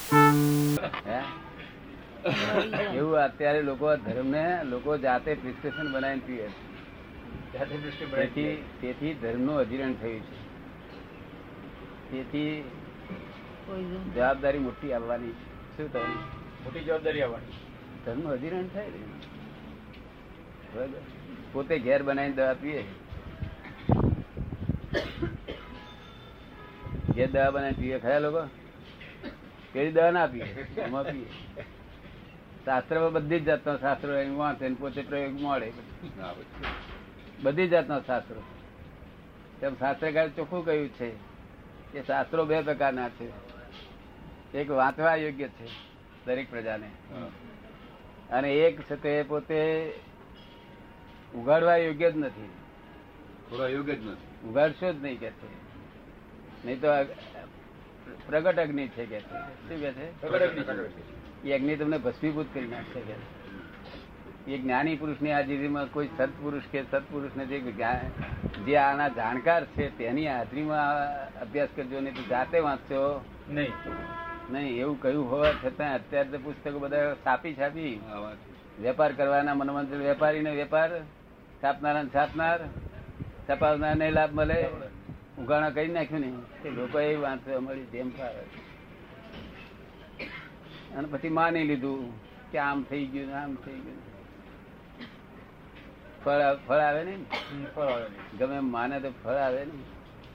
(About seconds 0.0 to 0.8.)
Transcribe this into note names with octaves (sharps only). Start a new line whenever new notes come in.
D3 A4